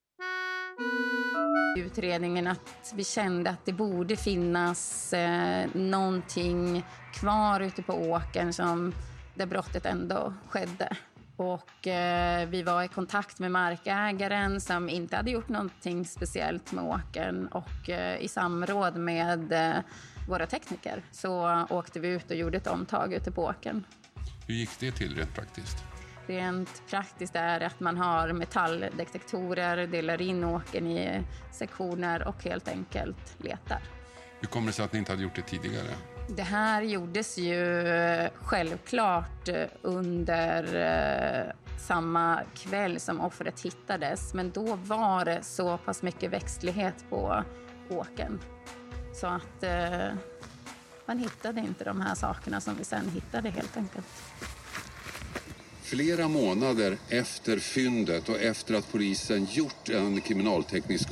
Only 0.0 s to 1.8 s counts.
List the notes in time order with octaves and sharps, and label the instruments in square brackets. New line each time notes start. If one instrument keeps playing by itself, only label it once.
[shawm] F#4
[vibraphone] B3 C4 A#4 [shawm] B4
[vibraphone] D4 E5 E6
[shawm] F#5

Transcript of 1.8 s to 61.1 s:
utredningen att vi kände att det borde finnas eh, någonting kvar ute på åkern som där brottet ändå skedde. Och eh, vi var i kontakt med markägaren som inte hade gjort någonting speciellt med åkern och eh, i samråd med eh, våra tekniker så åkte vi ut och gjorde ett omtag ute på åkern. Hur gick det till rent praktiskt? Rent praktiskt är att man har metalldetektorer, delar in åkern i sektioner och helt enkelt letar. Hur kommer det sig att ni inte hade gjort det tidigare? Det här gjordes ju självklart under eh, samma kväll som offret hittades. Men då var det så pass mycket växtlighet på åken. Så att eh, man hittade inte de här sakerna som vi sen hittade helt enkelt. Flera månader efter fyndet och efter att polisen gjort en kriminalteknisk